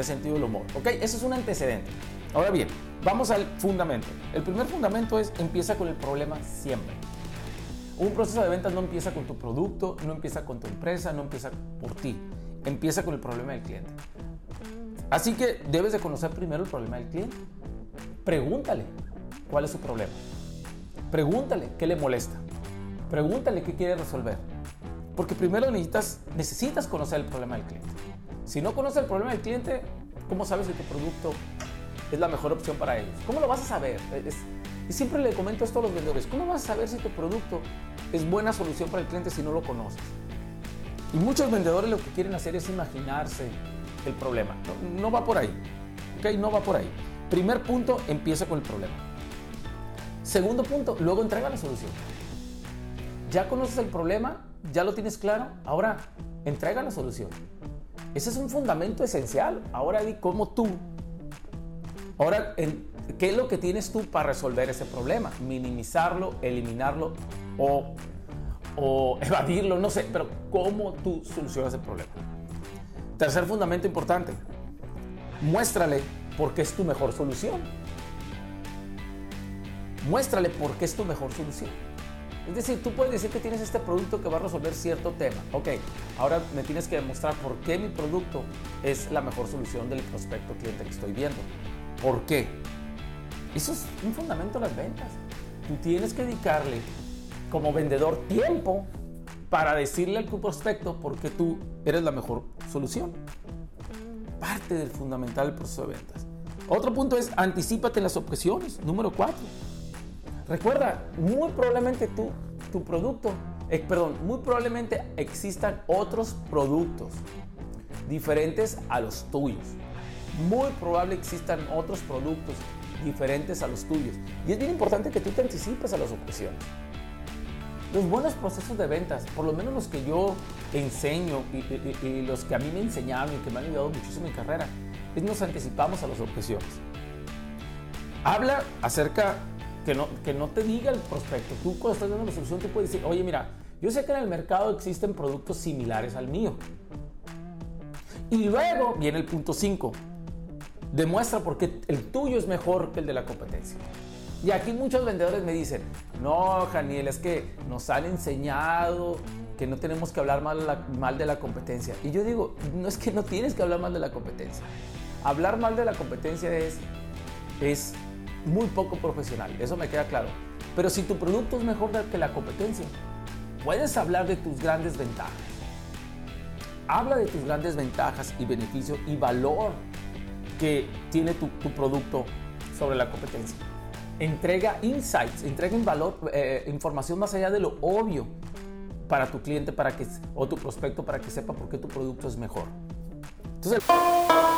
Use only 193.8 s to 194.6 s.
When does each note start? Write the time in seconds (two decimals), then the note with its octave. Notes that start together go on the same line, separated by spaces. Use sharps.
193.89 F4
194.30 E4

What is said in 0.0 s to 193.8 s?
sentido del humor, ¿ok? Eso es un antecedente. Ahora bien, vamos al fundamento. El primer fundamento es empieza con el problema siempre. Un proceso de ventas no empieza con tu producto, no empieza con tu empresa, no empieza por ti, empieza con el problema del cliente. Así que debes de conocer primero el problema del cliente. Pregúntale cuál es su problema. Pregúntale qué le molesta. Pregúntale qué quiere resolver. Porque primero necesitas, necesitas conocer el problema del cliente. Si no conoces el problema del cliente, ¿cómo sabes si tu producto es la mejor opción para ellos? ¿Cómo lo vas a saber? Y siempre le comento esto a los vendedores, ¿cómo vas a saber si tu producto es buena solución para el cliente si no lo conoces? Y muchos vendedores lo que quieren hacer es imaginarse el problema. No, va por ahí. ¿Ok? No va por ahí. Primer punto, empieza con el problema. Segundo punto, luego entrega la solución. Ya conoces el problema, ya lo tienes claro, ahora entrega la solución. Ese es un fundamento esencial. Ahora di cómo tú. Ahora ¿Qué es lo que tienes tú para resolver ese problema? Minimizarlo, eliminarlo o, o evadirlo, no sé, pero ¿cómo tú solucionas el problema? Tercer fundamento importante. Muéstrale por qué es tu mejor solución. Muéstrale por qué es tu mejor solución. Es decir, tú puedes decir que tienes este producto que va a resolver cierto tema. Ok, ahora me tienes que demostrar por qué mi producto es la mejor solución del prospecto cliente que estoy viendo. ¿Por qué? Eso es un fundamento de las ventas. Tú tienes que dedicarle como vendedor tiempo para decirle al prospecto por qué tú eres la mejor solución. Parte del fundamental del proceso de ventas. Otro punto es anticipate las objeciones. Número cuatro Recuerda, muy probablemente tu producto, eh, perdón, muy probablemente existan otros productos diferentes a los tuyos. Muy probable existan otros productos diferentes a los tuyos. Y es bien importante que tú te anticipes a las objeciones. Los buenos procesos de ventas, por lo menos los que yo enseño y, y los que a mí me enseñaron y que me han ayudado muchísimo en mi carrera, es nos anticipamos a las objeciones. Habla acerca que no, que no te diga el prospecto. Tú cuando estás dando la solución, tú puedes decir, oye, mira, yo sé que en el mercado existen productos similares al mío. Y luego viene el punto 5. Demuestra por qué el tuyo es mejor que el de la competencia. Y aquí muchos vendedores me dicen, no, Janiel, es que nos han enseñado que no tenemos que hablar mal, mal de la competencia. Y yo digo, no es que no tienes que hablar mal de la competencia. Hablar mal de la competencia es, es muy poco profesional, eso me queda claro. Pero si tu producto es mejor que la competencia, puedes hablar de tus grandes ventajas. Habla de tus grandes ventajas y beneficios y valor que tiene tu, producto sobre la competencia. Entrega insights, entrega valor, eh, información más allá de lo obvio para tu cliente para que, o tu prospecto para que sepa por qué tu producto es mejor. Entonces